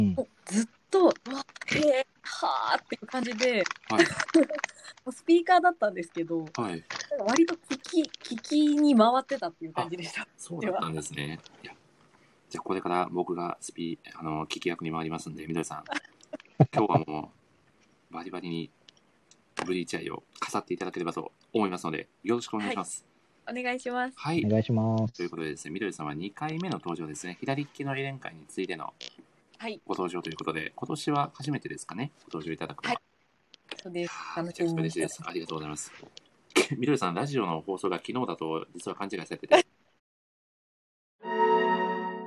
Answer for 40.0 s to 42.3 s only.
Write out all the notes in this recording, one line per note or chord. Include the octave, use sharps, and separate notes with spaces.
F#3 A3 B3 A#5